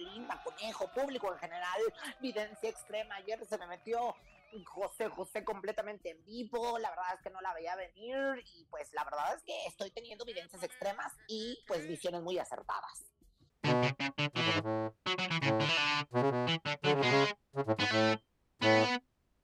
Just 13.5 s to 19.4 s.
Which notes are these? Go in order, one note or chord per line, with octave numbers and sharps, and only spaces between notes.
B2 D3
C#3
C#3
D3
B2 E3
A2
G#2
A2
F#3
F#3
E3
A2 C#3
D3
E3
D3
B2
C#3
B2
E3
D3
D3 F#3
C#3
B2 G#3
C#3
C#3
A2
G#2 B3
A2 A3
A2 B3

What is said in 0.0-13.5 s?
linda, conejo, público en general? Videncia extrema. Ayer se me metió José José completamente en vivo, la verdad es que no la veía venir y pues la verdad es que estoy teniendo evidencias extremas y pues visiones muy acertadas.